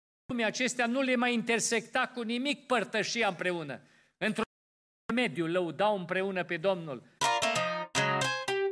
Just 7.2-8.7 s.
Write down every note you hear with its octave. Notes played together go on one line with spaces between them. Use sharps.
D4 F4 A#4 B4
A3 A#3
F3 D#4
C#3 F#3 G#3
C5 G#5
G4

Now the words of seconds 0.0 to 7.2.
lumea acestea nu le mai intersecta cu nimic părtășia împreună, într-un mediu lăudau împreună pe Domnul